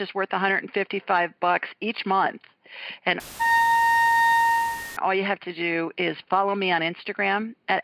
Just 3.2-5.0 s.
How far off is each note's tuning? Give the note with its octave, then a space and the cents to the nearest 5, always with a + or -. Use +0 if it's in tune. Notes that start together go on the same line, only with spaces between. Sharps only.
A#5 -15